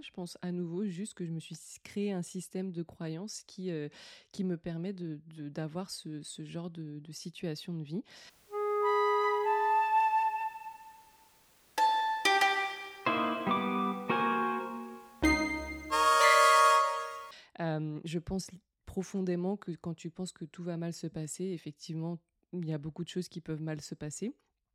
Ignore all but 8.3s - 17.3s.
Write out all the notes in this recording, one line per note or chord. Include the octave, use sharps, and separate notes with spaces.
G#4
B5
A5
A5
G4
G4
A#3 D#4 E4 C5
G3 B3 D6
A#3 F#4 A#4 C5 G#5
C#2 D#4 C7
A#4 C#5 D#5
D5 B6 C7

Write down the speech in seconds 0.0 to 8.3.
Je pense à nouveau juste que je me suis créé un système de croyances qui, euh, qui me permet d'avoir de, ce, ce, genre de, situation de vie.